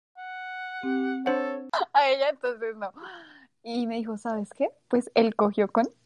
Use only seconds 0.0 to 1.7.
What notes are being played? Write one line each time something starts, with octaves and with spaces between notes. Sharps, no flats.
F#5
C4 G4
D4 A4 C5 C#5 F#5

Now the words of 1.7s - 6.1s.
a ella, entonces no. Y me dijo, ¿sabes qué? Pues él cogió con